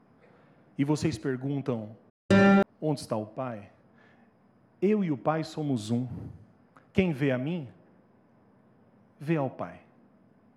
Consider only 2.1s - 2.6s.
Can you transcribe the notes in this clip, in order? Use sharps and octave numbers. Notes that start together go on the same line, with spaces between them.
G3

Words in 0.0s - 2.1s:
e vocês perguntam: